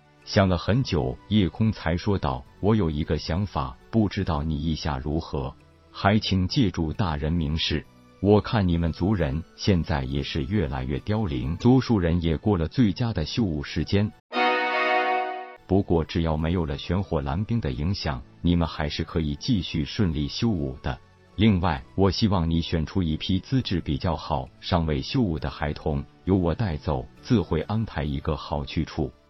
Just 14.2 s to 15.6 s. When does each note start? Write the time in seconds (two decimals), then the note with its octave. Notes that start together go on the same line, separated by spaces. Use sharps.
14.32 B3 D#4 F#4 D#5 F5
14.72 D#5 F5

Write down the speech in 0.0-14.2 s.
想了很久，夜空才说道：“我有一个想法，不知道你意下如何？还请借助大人明示。我看你们族人现在也是越来越凋零，多数人也过了最佳的修武时间。